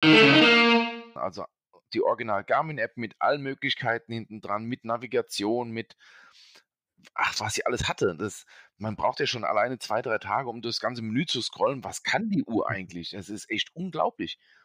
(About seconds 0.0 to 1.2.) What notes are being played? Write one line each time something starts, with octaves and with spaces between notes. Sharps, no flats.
D#3
A3
C#3
D#4
A#3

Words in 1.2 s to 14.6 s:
Also die Original Garmin-App mit allen Möglichkeiten hinten dran, mit Navigation, mit ach, was sie alles hatte. Das, man braucht ja schon alleine zwei, drei Tage, um das ganze Menü zu scrollen. Was kann die Uhr eigentlich? Das ist echt unglaublich.